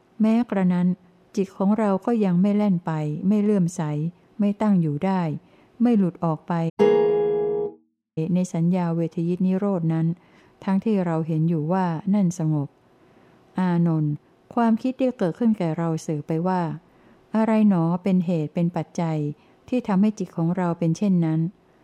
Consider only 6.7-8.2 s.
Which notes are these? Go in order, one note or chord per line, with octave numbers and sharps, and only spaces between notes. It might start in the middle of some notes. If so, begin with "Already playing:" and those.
D2 E3 A#3 G#4 A#5